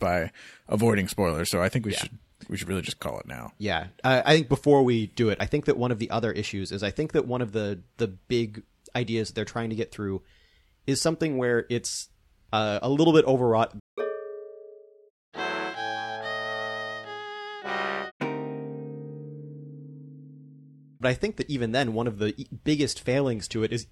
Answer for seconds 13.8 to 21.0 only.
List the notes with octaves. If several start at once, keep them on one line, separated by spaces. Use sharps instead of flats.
G#4 A4 C#5 D#5
E2 F#3 A3 E4 C5
A2 G5 G#5
D#5
G#4
C#2 G3 F#4 D#5
D3 A3 C4 D#4 G4 A#4